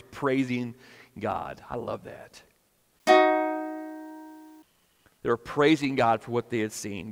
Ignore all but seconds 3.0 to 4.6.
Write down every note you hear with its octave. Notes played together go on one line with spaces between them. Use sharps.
D#4 F#4